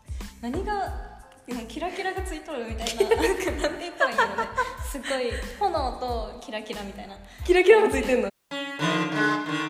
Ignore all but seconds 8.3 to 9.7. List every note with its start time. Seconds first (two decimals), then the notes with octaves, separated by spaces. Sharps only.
8.51 C#4
8.79 D3 D#3 F3
9.12 D3 G#3
9.46 D3 D#3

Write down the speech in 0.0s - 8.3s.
何がでもキラキラがついとるみたいな なんて言ったらいいんだろうねすごい炎とキラキラみたいな。キラキラもついてんの？